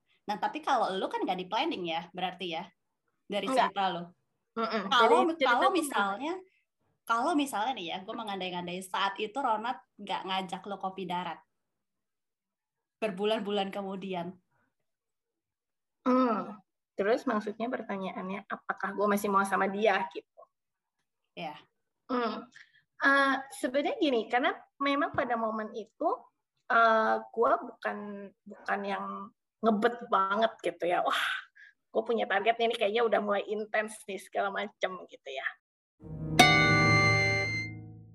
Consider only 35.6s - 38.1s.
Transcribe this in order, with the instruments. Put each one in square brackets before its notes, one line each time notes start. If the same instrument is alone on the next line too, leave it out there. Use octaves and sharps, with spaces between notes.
[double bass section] A1 E2 D#3
[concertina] G4 D5 [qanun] F#5 [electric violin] C7